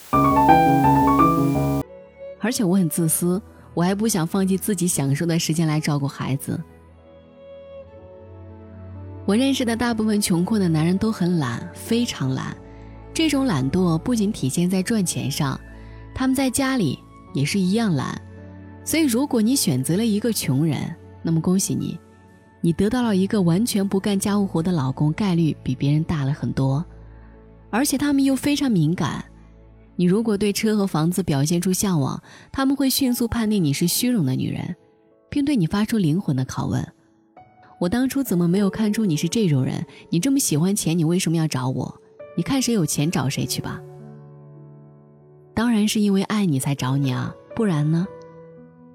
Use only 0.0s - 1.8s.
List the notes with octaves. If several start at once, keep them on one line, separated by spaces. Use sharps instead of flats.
C#2 D6
C#6
C#2
A5
E3 G5
C#3
C#2 A5
A5
C#2
C#6
E3 D6
C#3
C#2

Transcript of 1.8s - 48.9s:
而且我很自私。我还不想放弃自己享受的时间来照顾孩子。我认识的大部分穷困的男人都很懒，非常懒。这种懒惰不仅体现在赚钱上，他们在家里也是一样懒。所以，如果你选择了一个穷人，那么恭喜你，你得到了一个完全不干家务活的老公，概率比别人大了很多。而且他们又非常敏感。你如果对车和房子表现出向往，他们会迅速判定你是虚荣的女人，并对你发出灵魂的拷问：我当初怎么没有看出你是这种人？你这么喜欢钱，你为什么要找我？你看谁有钱找谁去吧。当然是因为爱你才找你啊，不然呢？